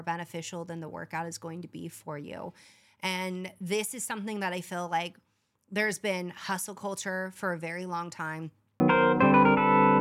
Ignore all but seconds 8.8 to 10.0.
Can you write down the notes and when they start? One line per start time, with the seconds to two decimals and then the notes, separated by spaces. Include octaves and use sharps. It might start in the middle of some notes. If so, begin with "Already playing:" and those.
Already playing: D#3 F#3 B3
8.89 A#4 C5
9.20 D3 G3 C4 C5
9.34 B4
9.45 A#4
9.57 A4 B4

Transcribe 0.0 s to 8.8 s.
beneficial than the workout is going to be for you. And this is something that I feel like there's been hustle culture for a very long time.